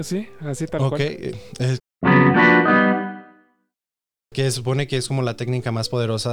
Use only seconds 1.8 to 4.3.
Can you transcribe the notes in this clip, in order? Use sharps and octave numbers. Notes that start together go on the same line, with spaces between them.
F2 C#3 F#3 B3
F3 A#3 D4 F#4 B4
G3 B3 D#4